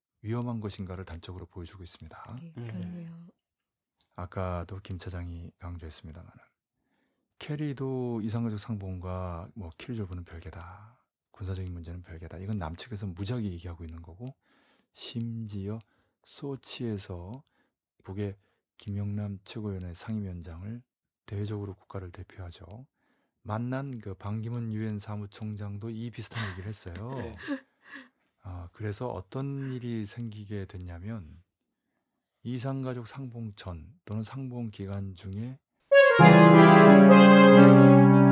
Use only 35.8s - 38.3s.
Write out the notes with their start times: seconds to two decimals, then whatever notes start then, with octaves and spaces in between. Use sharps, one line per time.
35.91 C#5
36.00 C5
36.10 A#4
36.19 C#3 E3 G3 F4 G#4
36.52 E4 G4
36.86 C#3 G3 C#4 F4 G#4
37.09 G#4 C5
37.30 G#4 C5
37.52 C3 G3 C#4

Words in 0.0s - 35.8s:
위험한 것인가를 단적으로 보여주고 있습니다. 예, 그러네요. 아까도 김 차장이 강조했습니다만은 캐리도 이상가족 상봉과 뭐 키르졸브는 별개다. 군사적인 문제는 별개다. 이건 남측에서 무지하게 얘기하고 있는 거고 심지어 소치에서 북의 김영남 최고위원회 상임위원장을 대외적으로 국가를 대표하죠. 만난 그 반기문 유엔 사무총장도 이 비슷한 얘기를 했어요. 네. 아, 그래서 어떤 일이 생기게 됐냐면 이상가족 상봉 전 또는 상봉 기간 중에